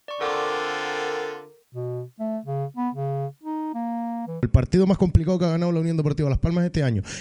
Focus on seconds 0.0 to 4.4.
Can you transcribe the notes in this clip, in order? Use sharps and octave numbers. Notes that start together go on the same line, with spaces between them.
D5 C#6
D3 C4 F4 A4 A#4 F#5 D6
B2
A3
C#3
B3
C#3
D#4
A#3
E3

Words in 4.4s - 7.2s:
el partido más complicado que ha ganado la Unión Deportiva Las Palmas este año.